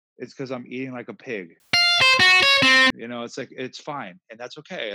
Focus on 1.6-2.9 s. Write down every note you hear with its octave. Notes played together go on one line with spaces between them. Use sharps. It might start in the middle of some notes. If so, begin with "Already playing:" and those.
F5
C5
F#4
C#5
C4